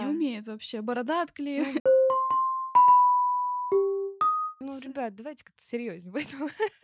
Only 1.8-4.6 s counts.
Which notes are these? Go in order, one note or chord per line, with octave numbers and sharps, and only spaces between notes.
C5
C6
C6
B5
B5
G4
D#6